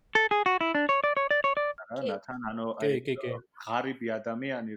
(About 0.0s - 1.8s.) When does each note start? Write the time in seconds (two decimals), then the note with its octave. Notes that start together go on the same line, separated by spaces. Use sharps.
0.15 A4
0.31 G#4
0.46 F#4
0.61 E4
0.75 D4
0.89 C#5
1.04 D5
1.17 C#5
1.31 D5
1.44 C#5
1.57 D5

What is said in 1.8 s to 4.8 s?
რა ნათან ანუ აი ღარიბი ადამიანი